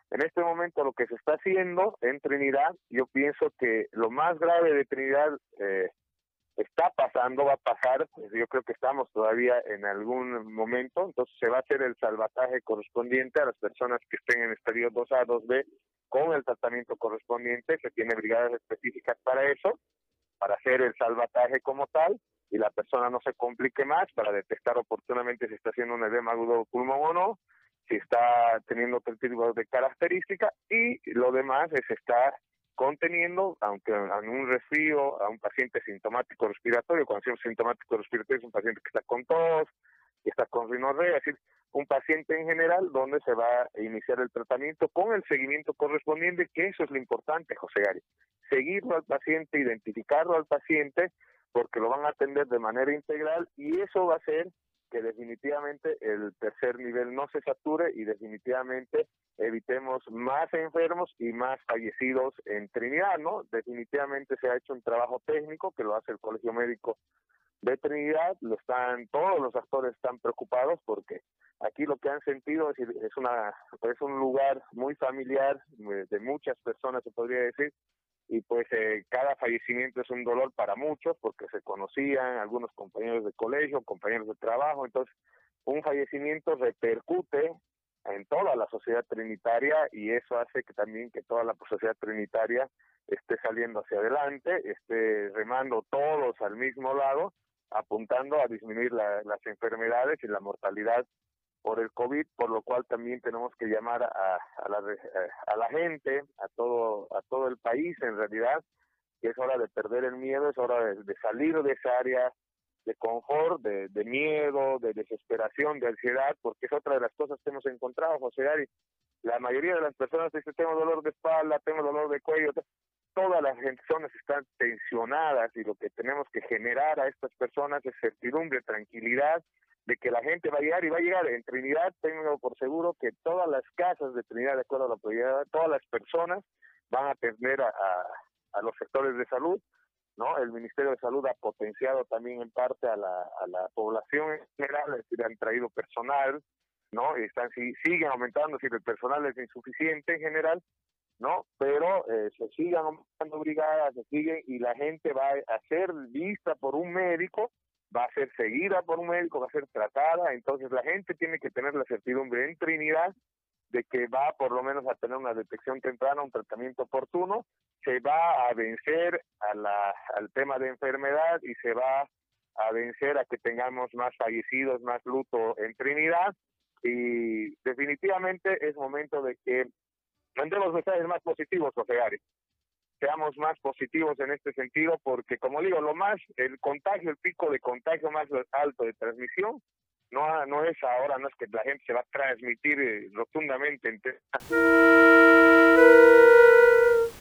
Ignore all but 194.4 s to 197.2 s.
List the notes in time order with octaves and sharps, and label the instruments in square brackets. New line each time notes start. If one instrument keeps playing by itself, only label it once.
[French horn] E4 [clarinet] A#4
[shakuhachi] A#4 [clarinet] B4